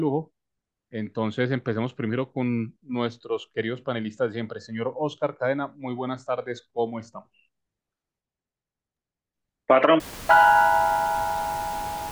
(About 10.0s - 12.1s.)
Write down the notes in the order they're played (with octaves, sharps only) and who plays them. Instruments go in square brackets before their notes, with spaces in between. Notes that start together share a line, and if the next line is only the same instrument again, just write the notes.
[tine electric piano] E5 G#5 A#5 B5 F6 F#6